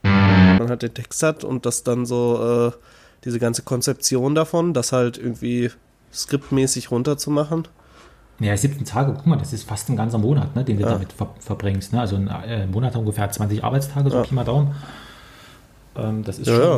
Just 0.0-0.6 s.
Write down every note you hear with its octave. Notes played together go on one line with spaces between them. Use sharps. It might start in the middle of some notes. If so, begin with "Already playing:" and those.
G2
F#2